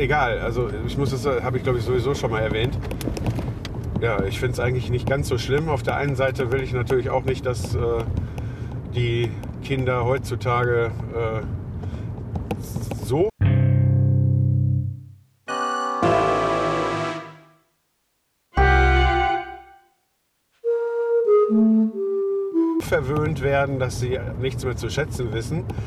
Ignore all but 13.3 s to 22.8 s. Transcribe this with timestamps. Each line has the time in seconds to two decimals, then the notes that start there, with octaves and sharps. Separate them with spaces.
13.41 G2 C3
15.48 B3 C#4 G4 D#5 F#6
16.03 A1 D#3 E4 F4 F5 A5
18.57 C2 F4 G4 F#5
20.65 A#4
21.26 G#4
21.49 A3
21.93 G4
22.53 E4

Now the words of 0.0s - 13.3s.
egal, also ich muss das, habe ich glaube ich sowieso schon mal erwähnt. Ja, ich finde es eigentlich nicht ganz so schlimm. Auf der einen Seite will ich natürlich auch nicht, dass äh, die Kinder heutzutage äh, so